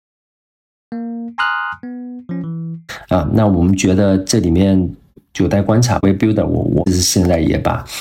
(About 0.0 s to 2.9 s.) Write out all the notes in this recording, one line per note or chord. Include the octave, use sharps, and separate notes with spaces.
A#3
G#5 A#5 C6 D#6 F6 F#6
B3
F3 C#4
E3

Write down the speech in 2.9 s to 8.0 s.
啊。那我们觉得这里面。有待观察。We Builder，我我就是现在也把